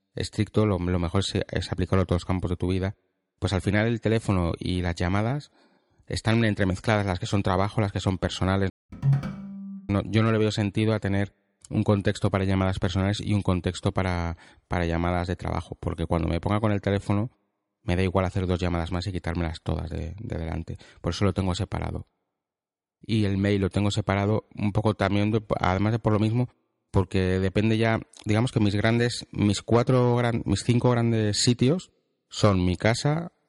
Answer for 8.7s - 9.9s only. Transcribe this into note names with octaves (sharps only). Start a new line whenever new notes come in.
C4
C#3
E3
G3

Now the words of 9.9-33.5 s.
No, yo no le veo sentido a tener un contexto para llamadas personales y un contexto para, para llamadas de trabajo, porque cuando me ponga con el teléfono me da igual hacer dos llamadas más y quitármelas todas de, de delante. Por eso lo tengo separado. Y el mail lo tengo separado un poco también, de- además de por lo mismo, porque depende ya, digamos que mis grandes, mis cuatro, mis cinco grandes sitios son mi casa,